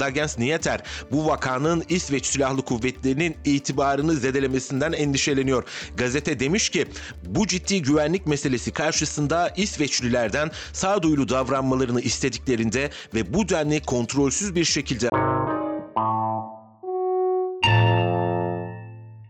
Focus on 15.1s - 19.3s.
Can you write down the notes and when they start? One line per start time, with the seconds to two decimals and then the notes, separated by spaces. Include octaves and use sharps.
15.12 G#1 C3 C#5
15.47 D#4 G#4 C#5 D5
15.96 A2
16.84 F#4
17.64 F2 A2 E4 A5 A#5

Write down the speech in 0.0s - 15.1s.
Dagens Nyheter bu vakanın İsveç Silahlı Kuvvetleri'nin itibarını zedelemesinden endişeleniyor. Gazete demiş ki bu ciddi güvenlik meselesi karşısında İsveçlilerden sağduyulu davranmalarını istediklerinde ve bu denli kontrolsüz bir şekilde